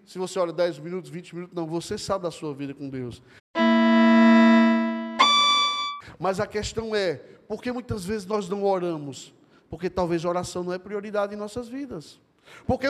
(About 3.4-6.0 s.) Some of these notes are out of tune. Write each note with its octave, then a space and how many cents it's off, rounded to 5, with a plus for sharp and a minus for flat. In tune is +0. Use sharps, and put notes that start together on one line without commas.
A#3 -30 E4 +0
B5 +40 D6 -20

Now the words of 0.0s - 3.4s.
se você ora 10 minutos, 20 minutos, não, você sabe da sua vida com Deus.